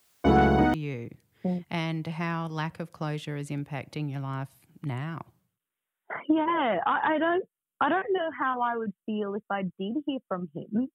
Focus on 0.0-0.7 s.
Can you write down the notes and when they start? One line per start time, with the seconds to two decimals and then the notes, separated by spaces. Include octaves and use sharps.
0.24 C#2 C#3 F#3 A3 E4 F#5
0.58 B3 D#4